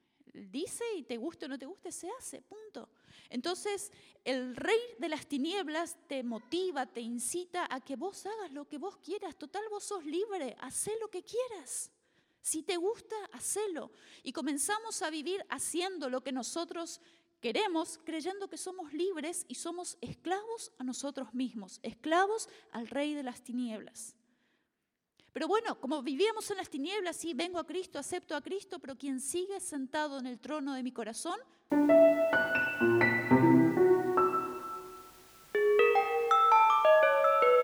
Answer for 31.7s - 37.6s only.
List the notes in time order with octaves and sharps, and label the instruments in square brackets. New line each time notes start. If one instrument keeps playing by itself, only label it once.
[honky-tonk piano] D4
E5
F#6
E7
A#2
B6
C3
E3
F#4
E6
[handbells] G#4
A#4
G5
E6
A5
D6
D#5
C#5
E6
B4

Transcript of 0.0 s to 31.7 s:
Dice y te guste o no te guste, se hace, punto. Entonces, el rey de las tinieblas te motiva, te incita a que vos hagas lo que vos quieras. Total, vos sos libre, haz lo que quieras. Si te gusta, hacelo. Y comenzamos a vivir haciendo lo que nosotros queremos, creyendo que somos libres y somos esclavos a nosotros mismos, esclavos al rey de las tinieblas. Pero bueno, como vivíamos en las tinieblas, sí, vengo a Cristo, acepto a Cristo, pero quien sigue sentado en el trono de mi corazón